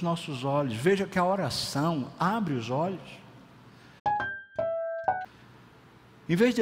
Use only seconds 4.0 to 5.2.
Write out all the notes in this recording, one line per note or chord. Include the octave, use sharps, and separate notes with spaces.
G#5
G6
E5
F#5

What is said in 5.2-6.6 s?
Em vez de